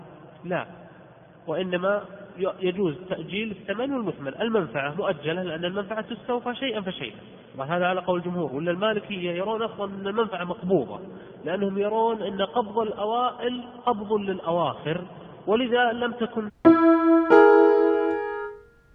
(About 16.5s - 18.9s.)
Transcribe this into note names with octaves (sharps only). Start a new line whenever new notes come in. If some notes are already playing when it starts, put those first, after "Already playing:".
E4
G#4 A#4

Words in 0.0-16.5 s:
لا. وإنما يجوز تأجيل الثمن والمثمن المنفعة مؤجلة لأن المنفعة تستوفى شيئا فشيئا. وهذا على قول الجمهور؟ ولا المالكية يرون أصلا أن المنفعة مقبوضة؟ لأنهم يرون أن قبض الأوائل قبض للأواخر. ولذا لم تكن